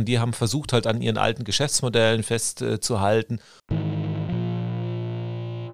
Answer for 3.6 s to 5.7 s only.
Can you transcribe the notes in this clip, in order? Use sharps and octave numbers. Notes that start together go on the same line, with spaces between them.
G#2 D#3 E3
A#2 F3